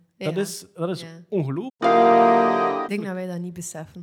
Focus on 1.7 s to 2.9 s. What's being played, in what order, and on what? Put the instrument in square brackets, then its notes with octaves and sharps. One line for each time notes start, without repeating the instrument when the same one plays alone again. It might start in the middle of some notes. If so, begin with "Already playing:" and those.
[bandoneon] D3 F#3 E4 [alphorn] A#3 [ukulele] F4 F5 [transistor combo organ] G4 D#5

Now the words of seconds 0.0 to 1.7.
Dat is, dat is Ja. Ik ongelooflijk.